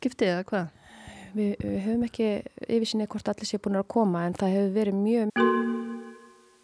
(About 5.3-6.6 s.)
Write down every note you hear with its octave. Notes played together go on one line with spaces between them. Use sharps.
A#3 F#4 A4 A#4 C6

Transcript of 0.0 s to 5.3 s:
skipti eða hvað? Við, við höfum ekki yfirsinnið hvort allir sé búin að koma en það hefur verið mjög